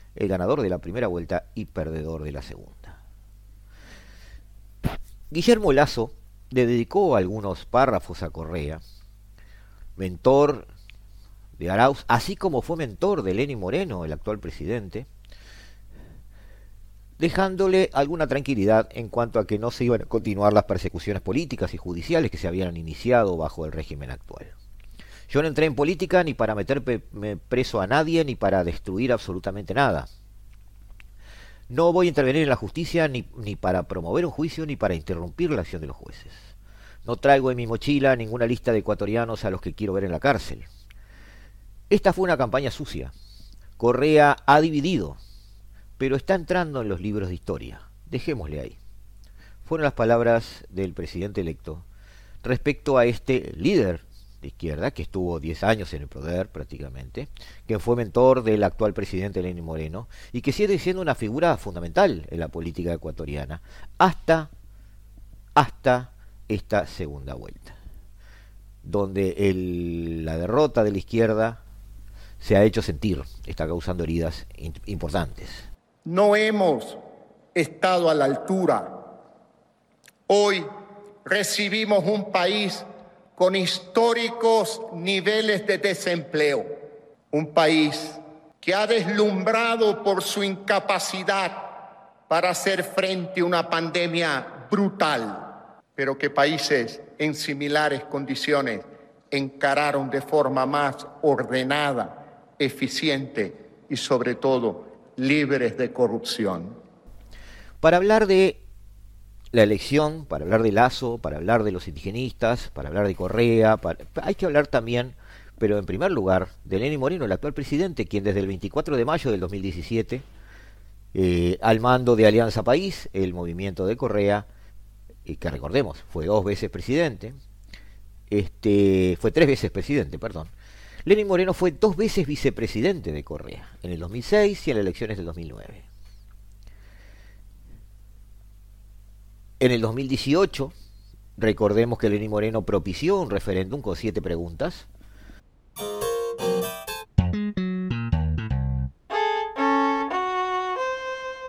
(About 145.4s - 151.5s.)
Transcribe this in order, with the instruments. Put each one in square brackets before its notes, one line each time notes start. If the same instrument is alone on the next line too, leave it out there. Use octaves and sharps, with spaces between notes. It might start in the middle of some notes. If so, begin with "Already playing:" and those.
[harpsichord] G#2 F4 A#5 D6
F4 A#4 C5 C#5 F5
C3 F3 F#3 A#3 C4
D5 E5 G5 B5 D#6
A4 C5 G#5 A5
[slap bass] F2
G#3
F#3
A#2
D#2
A2
C2
[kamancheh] G#4 A4
C#4 A4
F#4
C5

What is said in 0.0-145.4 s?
el ganador de la primera vuelta y perdedor de la segunda. Guillermo Lazo le dedicó algunos párrafos a Correa, mentor de Arauz, así como fue mentor de Lenín Moreno, el actual presidente, dejándole alguna tranquilidad en cuanto a que no se iban a continuar las persecuciones políticas y judiciales que se habían iniciado bajo el régimen actual. Yo no entré en política ni para meterme preso a nadie ni para destruir absolutamente nada. No voy a intervenir en la justicia ni, ni para promover un juicio ni para interrumpir la acción de los jueces. No traigo en mi mochila ninguna lista de ecuatorianos a los que quiero ver en la cárcel. Esta fue una campaña sucia. Correa ha dividido pero está entrando en los libros de historia. Dejémosle ahí. Fueron las palabras del presidente electo respecto a este líder de izquierda que estuvo 10 años en el poder prácticamente, que fue mentor del actual presidente Lenín Moreno y que sigue siendo una figura fundamental en la política ecuatoriana hasta hasta esta segunda vuelta, donde la derrota de la izquierda se ha hecho sentir, está causando heridas importantes. No hemos estado a la altura. Hoy recibimos un país con históricos niveles de desempleo, un país que ha deslumbrado por su incapacidad para hacer frente a una pandemia brutal, pero que países en similares condiciones encararon de forma más ordenada, eficiente y sobre todo libres de corrupción. Para hablar de la elección, para hablar de Lazo, para hablar de los indigenistas, para hablar de Correa, hay que hablar también, pero en primer lugar, de Lenín Moreno, el actual presidente, quien desde el 24 de mayo del 2017, eh, al mando de Alianza País, el movimiento de Correa, y que recordemos, fue dos veces presidente, este, fue tres veces presidente, perdón, Lenín Moreno fue dos veces vicepresidente de Correa, en el 2006 y en las elecciones del 2009. En el 2018, recordemos que Lenín Moreno propició un referéndum con siete preguntas,